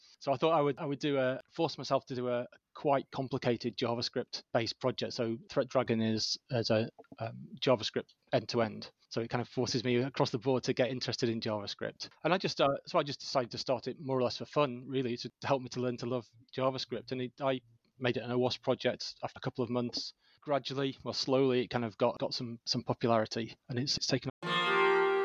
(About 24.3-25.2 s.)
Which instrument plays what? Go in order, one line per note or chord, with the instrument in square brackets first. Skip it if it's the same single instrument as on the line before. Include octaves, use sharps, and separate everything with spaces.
[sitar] F3 A#3
[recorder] G4